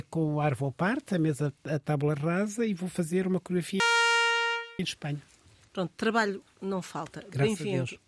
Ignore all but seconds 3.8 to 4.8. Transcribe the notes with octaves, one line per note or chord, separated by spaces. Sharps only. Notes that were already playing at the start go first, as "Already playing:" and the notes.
Already playing: A#4